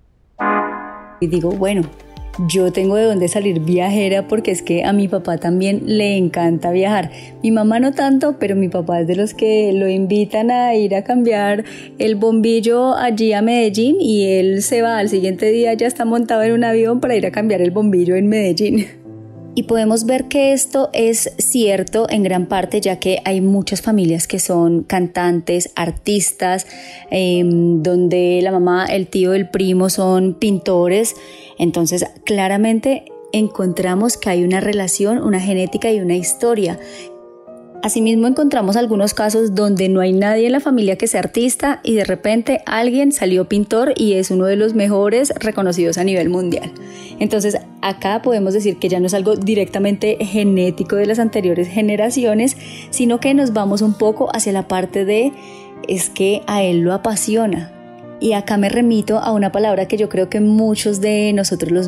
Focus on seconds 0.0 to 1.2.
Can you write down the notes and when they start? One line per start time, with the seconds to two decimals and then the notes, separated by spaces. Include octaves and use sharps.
0.39 G#3 B3 D4 F4 G#4